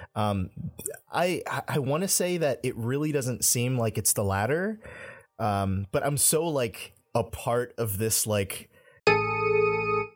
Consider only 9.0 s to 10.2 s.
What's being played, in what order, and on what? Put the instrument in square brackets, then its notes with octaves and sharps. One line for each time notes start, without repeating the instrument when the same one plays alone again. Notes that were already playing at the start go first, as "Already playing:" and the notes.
[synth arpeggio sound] A1 G#4 A4 D#6 C#7 D#7